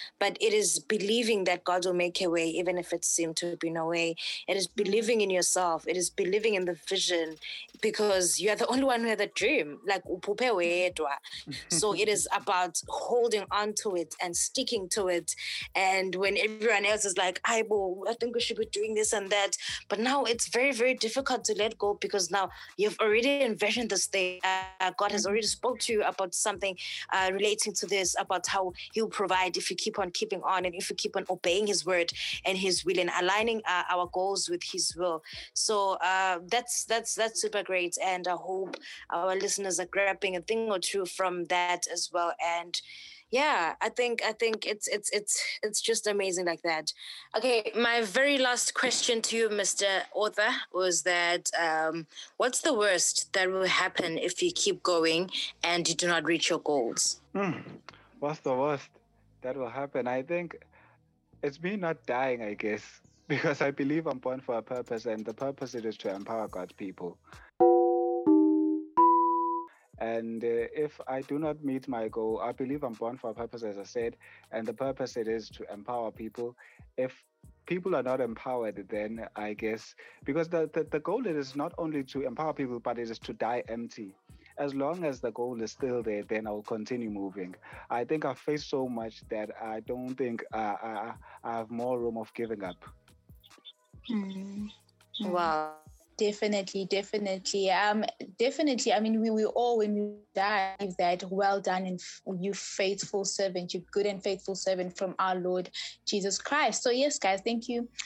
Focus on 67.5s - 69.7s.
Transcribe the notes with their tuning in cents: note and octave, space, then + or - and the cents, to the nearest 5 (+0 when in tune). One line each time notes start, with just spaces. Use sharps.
F4 +0 B4 +0 F#5 +15
D#4 +0 G4 +0
F4 -45 B4 +0 B5 +5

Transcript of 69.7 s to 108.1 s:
and uh, if I do not meet my goal, I believe I'm born for a purpose, as I said, and the purpose it is to empower people. If people are not empowered, then I guess because the, the, the goal is not only to empower people, but it is to die empty. As long as the goal is still there, then I'll continue moving. I think I've faced so much that I don't think uh, I, I have more room of giving up. Mm. Wow. Definitely, definitely. Um, definitely. I mean, we will all when we die that well done and you faithful servant, you good and faithful servant from our Lord Jesus Christ. So yes, guys, thank you